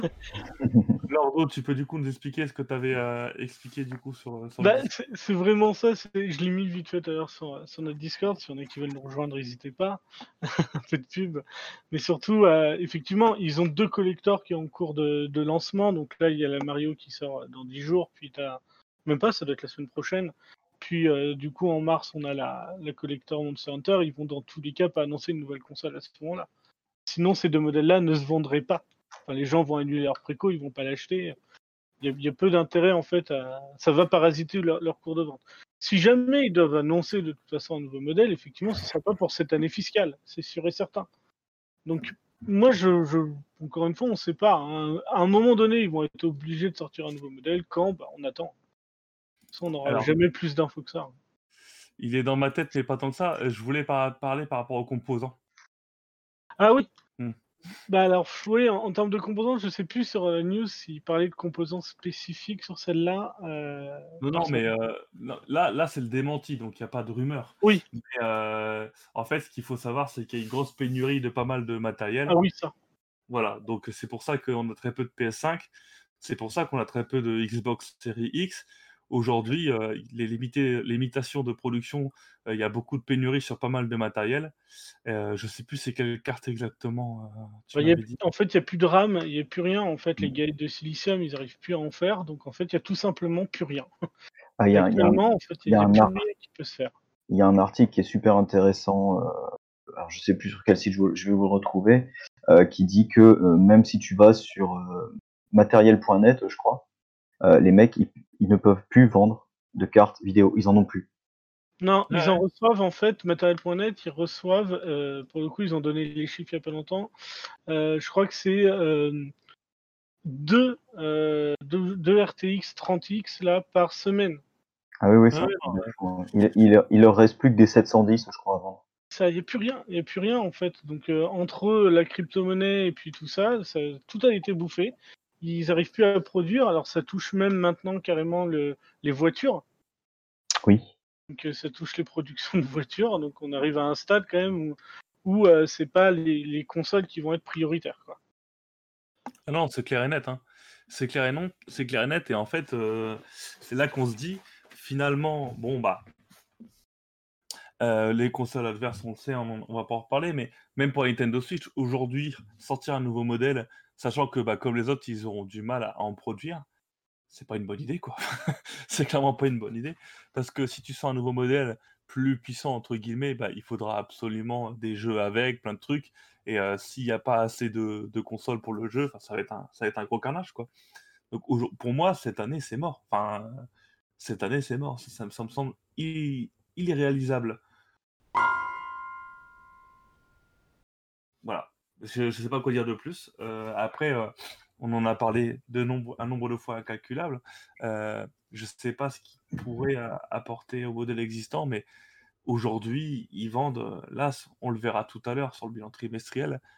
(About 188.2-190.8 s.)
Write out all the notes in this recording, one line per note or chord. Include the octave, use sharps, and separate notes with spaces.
B5 C6 F6